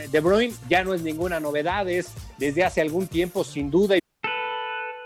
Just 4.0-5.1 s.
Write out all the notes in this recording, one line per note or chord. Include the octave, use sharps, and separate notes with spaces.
A4 B4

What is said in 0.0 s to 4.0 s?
De Bruyne ya no es ninguna novedad, es desde hace algún tiempo, sin duda y